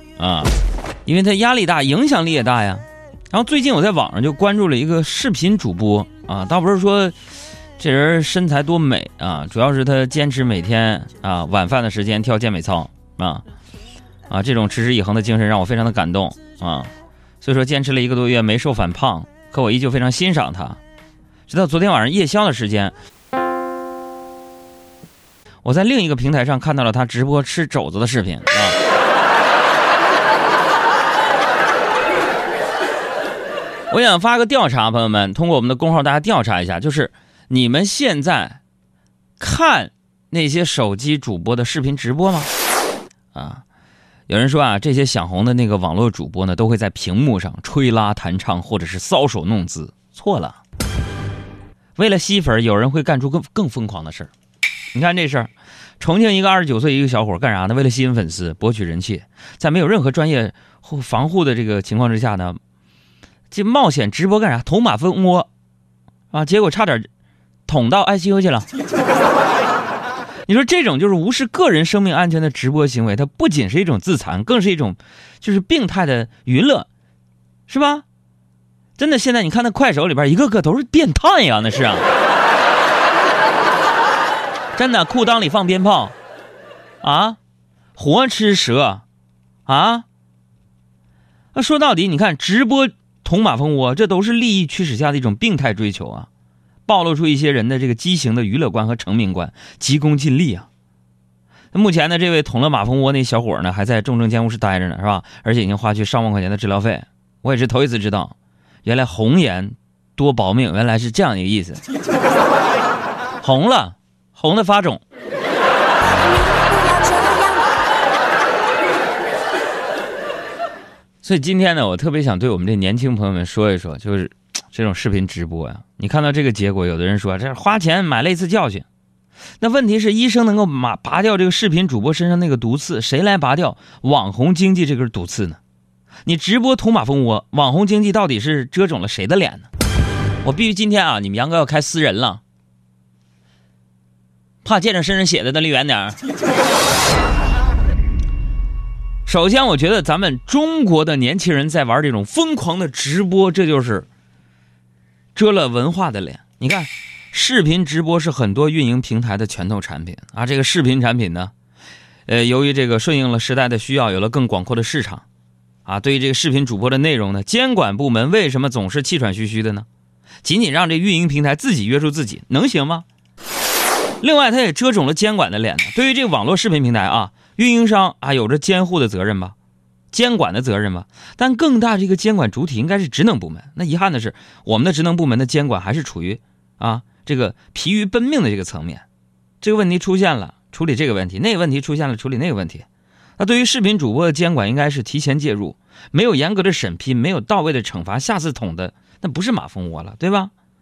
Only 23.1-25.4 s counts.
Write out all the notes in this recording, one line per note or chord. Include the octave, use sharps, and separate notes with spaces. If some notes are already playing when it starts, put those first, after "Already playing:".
C4 F4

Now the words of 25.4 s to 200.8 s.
我在另一个平台上看到了他直播吃肘子的视频啊！我想发个调查，朋友们，通过我们的公号，大家调查一下，就是你们现在看那些手机主播的视频直播吗？啊？有人说啊，这些想红的那个网络主播呢，都会在屏幕上吹拉弹唱，或者是搔首弄姿。错了，为了吸粉，有人会干出更更疯狂的事儿。你看这事儿，重庆一个二十九岁一个小伙干啥呢？为了吸引粉丝，博取人气，在没有任何专业护防护的这个情况之下呢，这冒险直播干啥？捅马蜂窝啊！结果差点 捅到 ICU 去了。你说这种就是无视个人生命安全的直播行为，它不仅是一种自残，更是一种就是病态的娱乐，是吧？真的，现在你看那快手里边一个个都是变态呀，那是啊！真的，裤裆里放鞭炮，啊，活吃蛇，啊！那说到底，你看直播捅马蜂窝，这都是利益驱使下的一种病态追求啊！暴露出一些人的这个畸形的娱乐观和成名观，急功近利啊！目前呢，这位捅了马蜂窝那小伙呢，还在重症监护室待着呢，是吧？而且已经花去上万块钱的治疗费。我也是头一次知道，原来红颜多保命，原来是这样一个意思。红了，红的发肿。所以今天呢，我特别想对我们这年轻朋友们说一说，就是。这种视频直播呀，你看到这个结果，有的人说这是花钱买了一次教训。那问题是，医生能够拔拔掉这个视频主播身上那个毒刺，谁来拔掉网红经济这根毒刺呢？你直播捅马蜂窝，网红经济到底是遮肿了谁的脸呢？我必须今天啊，你们杨哥要开私人了，怕见着身上写的，那离远点儿。首先，我觉得咱们中国的年轻人在玩这种疯狂的直播，这就是。遮了文化的脸，你看，视频直播是很多运营平台的拳头产品啊。这个视频产品呢，呃，由于这个顺应了时代的需要，有了更广阔的市场，啊，对于这个视频主播的内容呢，监管部门为什么总是气喘吁吁的呢？仅仅让这运营平台自己约束自己，能行吗？另外，它也遮肿了监管的脸呢。对于这个网络视频平台啊，运营商啊，有着监护的责任吧。监管的责任吧，但更大这个监管主体应该是职能部门。那遗憾的是，我们的职能部门的监管还是处于啊这个疲于奔命的这个层面。这个问题出现了，处理这个问题；那个问题出现了，处理那个问题。那对于视频主播的监管，应该是提前介入，没有严格的审批，没有到位的惩罚，下次捅的那不是马蜂窝了，对吧？